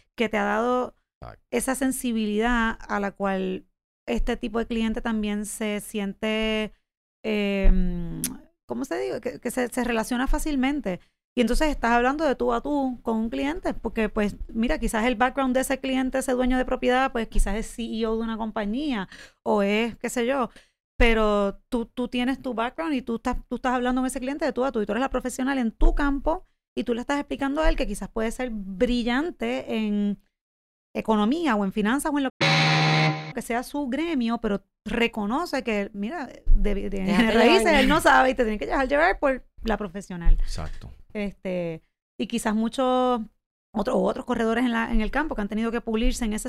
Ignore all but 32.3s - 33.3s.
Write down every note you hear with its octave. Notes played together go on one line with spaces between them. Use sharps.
D#3 C#5